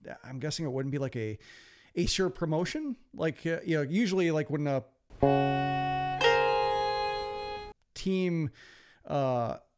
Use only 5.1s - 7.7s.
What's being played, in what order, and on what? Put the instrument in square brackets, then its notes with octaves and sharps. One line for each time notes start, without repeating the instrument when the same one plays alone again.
[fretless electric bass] C#3 [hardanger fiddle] F#4
[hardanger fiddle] G#4 G#5 [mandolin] A#4 C5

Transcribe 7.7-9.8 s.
team uh